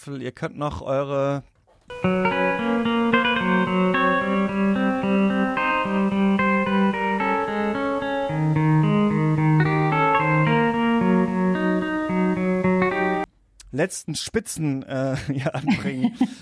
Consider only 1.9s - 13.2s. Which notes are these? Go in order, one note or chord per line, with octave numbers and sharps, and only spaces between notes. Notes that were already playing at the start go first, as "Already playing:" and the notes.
Already playing: B4
F#3
A#4
C#4 B4
A#3
A#3
A#3 C5
B4
F#3 C5
F#3
C4 C#5
G3
G3
C4
G3
C4
D#4 C5
G3
G3
G3 C5
G3 B4
G3 A#4
C#4 A4
G#3
C#4
C#4
D#3
D#3
G#3
D#3
D#3
F#4
D#3 G4
C#4 A4
C#5
D#3 C5
A#3 A#4
A#3
F#3
F#3
D#4
D#4
F#3
F#3
F#3
F#4
D#4 G4